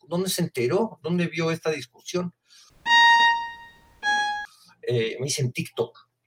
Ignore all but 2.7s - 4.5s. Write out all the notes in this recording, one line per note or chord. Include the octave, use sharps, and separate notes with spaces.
A#5
G#5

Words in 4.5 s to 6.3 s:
Eh, me dicen TikTok.